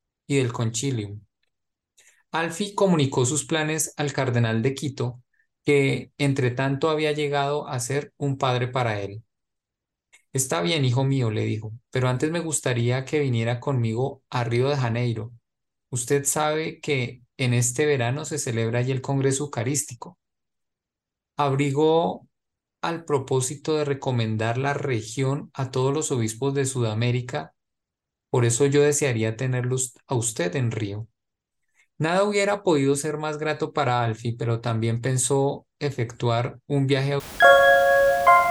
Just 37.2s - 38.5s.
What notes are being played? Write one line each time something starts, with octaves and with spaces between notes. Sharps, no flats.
C#5 F5 G#6
F5 C6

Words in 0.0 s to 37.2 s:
y del concilium. Alfi comunicó sus planes al cardenal de Quito, que entre tanto había llegado a ser un padre para él. Está bien, hijo mío, le dijo, pero antes me gustaría que viniera conmigo a Río de Janeiro. Usted sabe que en este verano se celebra allí el Congreso Eucarístico. Abrigó al propósito de recomendar la región a todos los obispos de Sudamérica, por eso yo desearía tenerlos a usted en Río. Nada hubiera podido ser más grato para Alfie, pero también pensó efectuar un viaje a